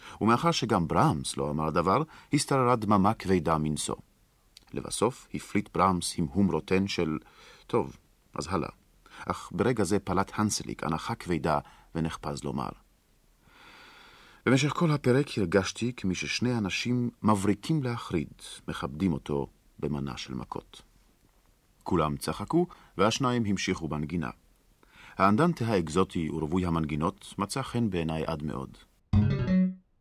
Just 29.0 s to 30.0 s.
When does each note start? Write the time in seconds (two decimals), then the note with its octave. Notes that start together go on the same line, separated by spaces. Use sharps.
29.13 G#2
29.21 C#3
29.30 G3
29.39 B2
29.47 F#3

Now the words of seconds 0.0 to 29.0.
ומאחר שגם ברמס לא אמר דבר, השתררה דממה כבדה מנשוא. לבסוף הפליט ברמס המהום רוטן של, טוב, אז הלאה. אך ברגע זה פלט הנסליק הנחה כבדה ונחפז לומר. במשך כל הפרק הרגשתי כמי ששני אנשים מבריקים להחריד, מכבדים אותו במנה של מכות. כולם צחקו, והשניים המשיכו בנגינה. האנדנטה האקזוטי ורווי המנגינות מצא חן בעיניי עד מאוד,